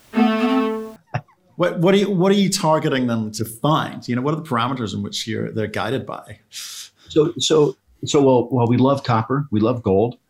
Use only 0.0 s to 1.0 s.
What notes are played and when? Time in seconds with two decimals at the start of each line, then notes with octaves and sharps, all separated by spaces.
0.15 A3 B3
0.40 B3
0.48 C4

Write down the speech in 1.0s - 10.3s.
what, what are you what are you targeting them to find? You know, what are the parameters in which you're they're guided by? So so so well while we love copper, we love gold.